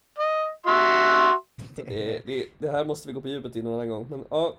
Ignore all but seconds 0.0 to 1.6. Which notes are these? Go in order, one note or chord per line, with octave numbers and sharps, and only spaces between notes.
D#5
F#4 E5 C6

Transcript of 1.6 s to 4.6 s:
Det, det, det här måste vi gå på djupet i någon annan gång. Men ja,